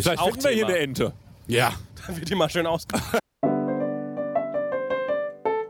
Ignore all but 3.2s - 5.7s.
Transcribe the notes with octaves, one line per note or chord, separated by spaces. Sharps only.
D3 G3 B3 E5
C5
D5
D5
E5
D5
C5
C5
D5
A4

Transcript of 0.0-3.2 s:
Vielleicht Auch finden wir hier Thema. eine Ente. Ja. Dann wird die mal schön ausge